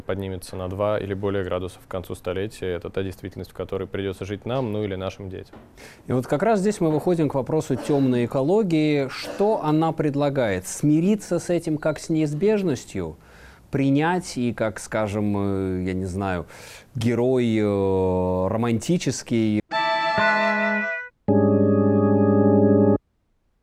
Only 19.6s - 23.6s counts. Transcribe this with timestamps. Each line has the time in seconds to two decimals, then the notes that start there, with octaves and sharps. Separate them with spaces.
19.72 E4 E5 A5 D6
20.18 G#3 B4 C6 F#6
21.28 G#2 G3 G#3 C#4 D4 G#4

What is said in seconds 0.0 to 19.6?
поднимется на 2 или более градусов к концу столетия. Это та действительность, в которой придется жить нам, ну или нашим детям. И вот как раз здесь мы выходим к вопросу темной экологии. Что она предлагает? Смириться с этим как с неизбежностью? принять и, как, скажем, э, я не знаю, герой э, романтический,